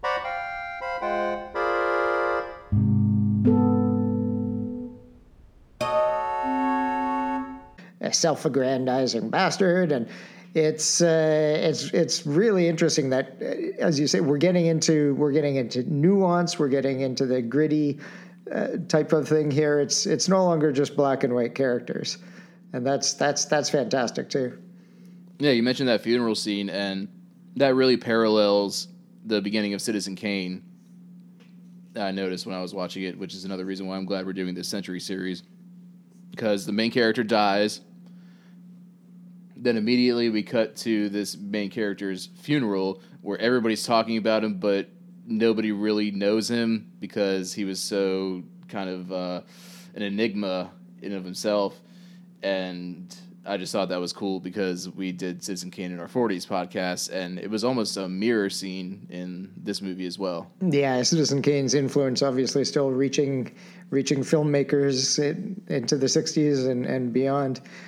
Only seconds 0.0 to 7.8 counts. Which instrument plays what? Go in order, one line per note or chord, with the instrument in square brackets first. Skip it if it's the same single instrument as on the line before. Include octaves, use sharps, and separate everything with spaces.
[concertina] C5 D5 F#5 A#5 B5 C#6
F5 G5
C5 F5 B5
G#3 F4 C5 F#5 G5
F4 G#4 A#4 C5 D5 B5
[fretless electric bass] G#2 C3
[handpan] B3 A4
[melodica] F#4 A4 C#5 [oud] D#5
[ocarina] C4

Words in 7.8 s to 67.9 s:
a self-aggrandizing bastard, and it's uh, it's it's really interesting that, uh, as you say, we're getting into we're getting into nuance. We're getting into the gritty type of thing here. It's it's no longer just black and white characters, and that's that's that's fantastic too. Yeah, you mentioned that funeral scene, and that really parallels the beginning of Citizen Kane. I noticed when I was watching it, which is another reason why I'm glad we're doing this Century series, because the main character dies. Then immediately we cut to this main character's funeral, where everybody's talking about him, but nobody really knows him because he was so kind of uh, an enigma in of himself. And I just thought that was cool because we did Citizen Kane in our 40s podcast, and it was almost a mirror scene in this movie as well. Yeah, Citizen Kane's influence obviously still reaching reaching filmmakers in, into the '60s and, and beyond.